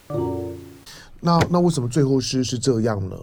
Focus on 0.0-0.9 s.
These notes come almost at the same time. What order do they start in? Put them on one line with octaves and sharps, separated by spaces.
D3 A#2 F#2